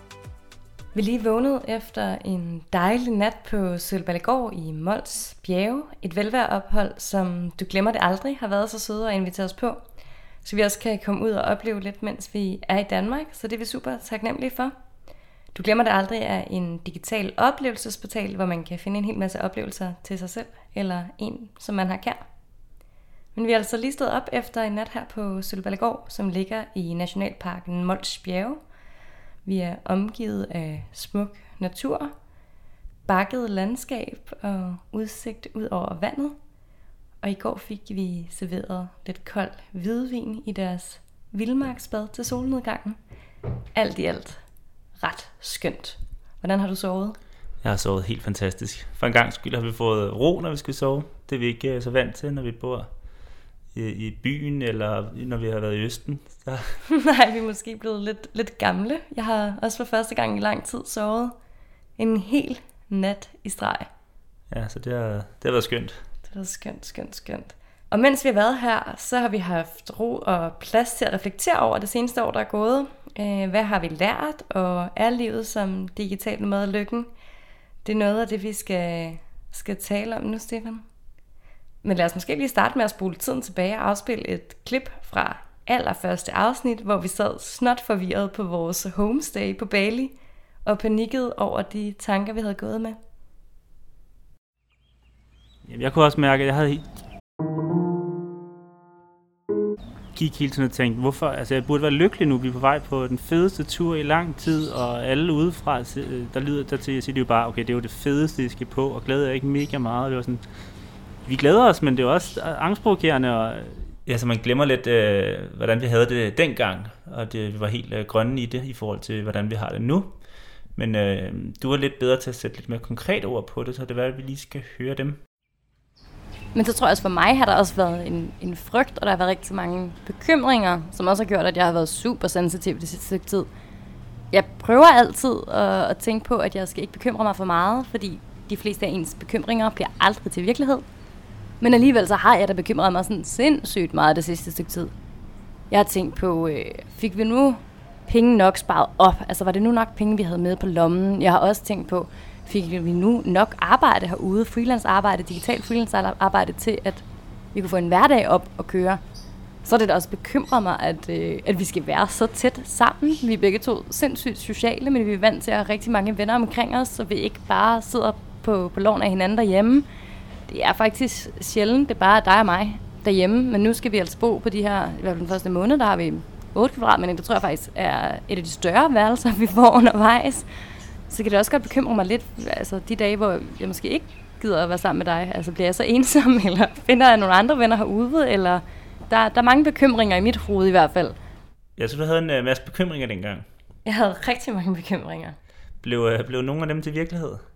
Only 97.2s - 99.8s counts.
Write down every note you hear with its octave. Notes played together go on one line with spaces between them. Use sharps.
D#3
D#3
F3
G#3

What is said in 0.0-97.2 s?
Vi lige vågnet efter en dejlig nat på Sølballegård i Mols Bjerge. Et velværeophold, som du glemmer det aldrig har været så søde at invitere os på. Så vi også kan komme ud og opleve lidt, mens vi er i Danmark. Så det er vi super taknemmelige for. Du glemmer det aldrig er en digital oplevelsesportal, hvor man kan finde en hel masse oplevelser til sig selv, eller en, som man har kær. Men vi er altså lige stået op efter en nat her på Sølballegård, som ligger i Nationalparken Mols Bjerge. Vi er omgivet af smuk natur, bakket landskab og udsigt ud over vandet. Og i går fik vi serveret lidt kold hvidvin i deres vildmarksbad til solnedgangen. Alt i alt ret skønt. Hvordan har du sovet? Jeg har sovet helt fantastisk. For en gang skyld har vi fået ro, når vi skal sove. Det er vi ikke øh, så vant til, når vi bor i, byen, eller når vi har været i Østen. Så. Nej, vi er måske blevet lidt, lidt gamle. Jeg har også for første gang i lang tid sovet en hel nat i streg. Ja, så det har, det har været skønt. Det har været skønt, skønt, skønt. Og mens vi har været her, så har vi haft ro og plads til at reflektere over det seneste år, der er gået. Øh, hvad har vi lært, og er livet som digital nomad lykken? Det er noget af det, vi skal, skal tale om nu, Stefan. Men lad os måske lige starte med at spole tiden tilbage og afspille et klip fra allerførste afsnit, hvor vi sad snot forvirret på vores homestay på Bali og panikkede over de tanker, vi havde gået med. Jeg kunne også mærke, at jeg havde